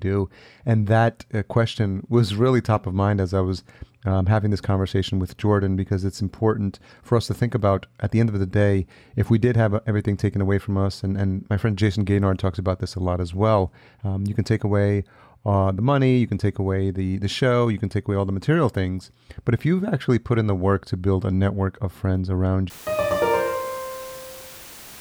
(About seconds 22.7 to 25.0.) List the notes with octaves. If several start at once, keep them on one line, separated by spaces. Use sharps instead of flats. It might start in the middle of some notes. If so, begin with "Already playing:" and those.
D#5
D5
D5
A#4
C5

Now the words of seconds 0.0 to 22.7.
do? And that uh, question was really top of mind as I was um, having this conversation with Jordan because it's important for us to think about at the end of the day, if we did have everything taken away from us, and, and my friend Jayson Gaignard talks about this a lot as well, um, you can take away uh, the money, you can take away the, the show, you can take away all the material things. But if you've actually put in the work to build a network of friends around